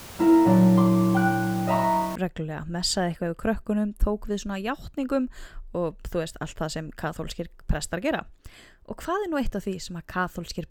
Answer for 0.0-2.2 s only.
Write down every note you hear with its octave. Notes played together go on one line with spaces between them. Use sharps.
A#3 E4 A#4
A#2 F#3 D4
C6 D6
G5 F#6
D#5 E5 A#5 B5 C#6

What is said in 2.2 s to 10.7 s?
reglulega, messaði eitthvað við krökkunum tók við svona hjáttningum og þú veist allt það sem katholskir prestar gera. Og hvað er nú eitt af því sem að katholskir